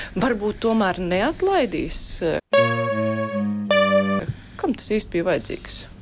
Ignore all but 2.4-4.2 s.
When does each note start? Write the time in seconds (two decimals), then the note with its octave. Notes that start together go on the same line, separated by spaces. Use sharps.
2.53 A#2 C#5
2.93 A2
3.32 G#2
3.71 G2 D5